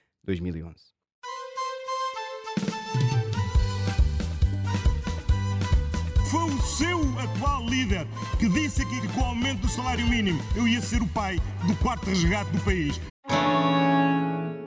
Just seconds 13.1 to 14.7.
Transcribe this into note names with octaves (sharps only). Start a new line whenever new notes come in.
A#2 C#3 E3 A3 C#4 D4 C#5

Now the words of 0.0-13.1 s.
2011. Foi o seu atual líder que disse aqui que com o aumento do salário mínimo eu ia ser o pai do quarto resgate do país.